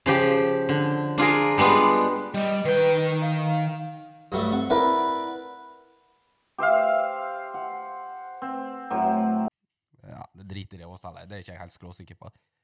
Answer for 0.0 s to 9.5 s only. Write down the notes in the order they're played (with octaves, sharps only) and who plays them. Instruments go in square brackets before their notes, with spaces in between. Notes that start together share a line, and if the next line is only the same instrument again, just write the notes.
[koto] C#3 F3 G4
D3
D4 F4 G#4 A#4
G3 G#3 B3 D4 F4
[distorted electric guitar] G3 [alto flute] D#5
[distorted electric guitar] D#3 G5 [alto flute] B4
[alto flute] F5
[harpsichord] G2 F#3 A3
[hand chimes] C4 F#5 [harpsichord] C#6
[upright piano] E4 A#4 [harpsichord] B4 D5 [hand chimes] F#5 B5
[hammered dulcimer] G4 C5 E5 F5
F#5
C4
A2 F#3 C4